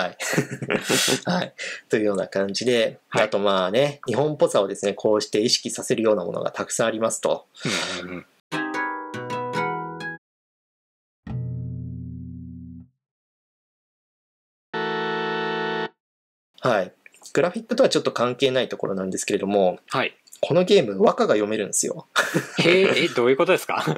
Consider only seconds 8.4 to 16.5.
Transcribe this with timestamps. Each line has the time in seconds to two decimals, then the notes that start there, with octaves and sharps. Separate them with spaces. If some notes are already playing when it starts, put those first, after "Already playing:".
8.52 C4 D#4 G4 E5 G#5 A#5
8.74 A#4 B4 C#5
9.14 B2
9.30 B3 E5
9.53 E2 A#4 B4 F#5
10.00 G#5
11.27 F2 B2
14.74 E3 A3 F#4 A4 A#4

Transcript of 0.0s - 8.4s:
はい。はい。というような感じで、はいあとまあね、日本っぽさをですね、こうして意識させるようなものがたくさんありますと。うんうんうん。